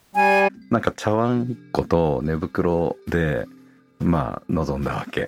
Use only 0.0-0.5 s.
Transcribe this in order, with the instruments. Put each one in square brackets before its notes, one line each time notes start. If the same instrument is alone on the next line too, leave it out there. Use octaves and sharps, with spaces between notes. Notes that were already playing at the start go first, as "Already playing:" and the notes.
[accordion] G3 [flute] G#5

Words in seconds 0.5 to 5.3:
なんか茶碗1個と寝袋で まあ望んだわけ。